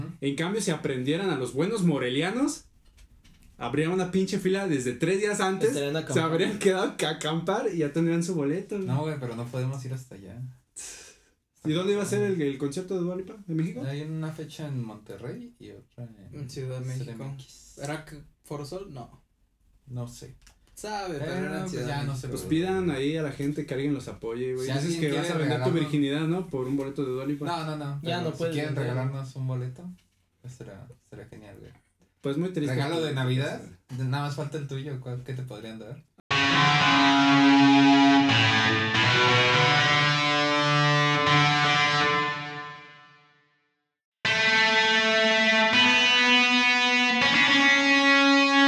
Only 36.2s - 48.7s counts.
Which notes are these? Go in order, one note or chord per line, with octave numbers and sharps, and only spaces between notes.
C#3
E3
D3
C#3
A2
A2
B2
B2
D3
D3
D3
D3
A3
B3
C#4
D4
C#4